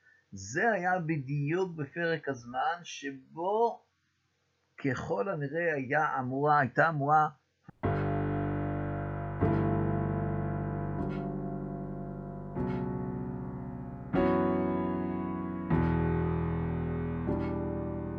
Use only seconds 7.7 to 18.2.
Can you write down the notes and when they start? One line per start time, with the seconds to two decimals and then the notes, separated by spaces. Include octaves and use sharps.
7.83 G1 G2 D3
9.41 G1 G2 E3 A3 E4
10.98 G1 G2 F#3
12.55 C#2 B2 F#3
14.13 F#2 E3 B3 F#4 C#5
15.70 E1 E2 B2
17.27 E2 B2 G3 D4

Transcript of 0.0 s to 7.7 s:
זה היה בדיוק בפרק הזמן שבו ככל הנראה היה אמורה, הייתה אמורה